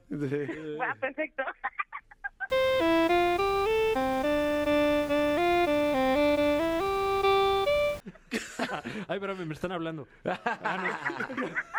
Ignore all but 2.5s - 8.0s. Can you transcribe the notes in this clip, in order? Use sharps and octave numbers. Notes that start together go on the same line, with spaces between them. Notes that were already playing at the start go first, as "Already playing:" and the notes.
C5
E4
F4
G4
A4
C4
D4
D4
D4
F4
D4
C4
D4
D4
E4
G4
G4
D5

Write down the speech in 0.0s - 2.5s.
Sí. Ah, perfecto.